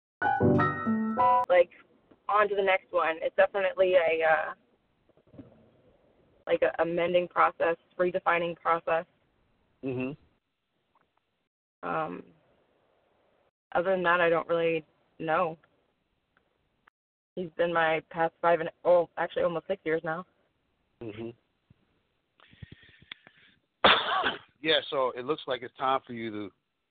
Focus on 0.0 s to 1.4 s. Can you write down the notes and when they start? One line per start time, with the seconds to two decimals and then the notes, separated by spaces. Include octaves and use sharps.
0.22 G5 G#5 F#6
0.40 G2 B2 D3 E3
0.59 D#6 E6 A#6
0.86 A3
1.17 C5 F#5 B5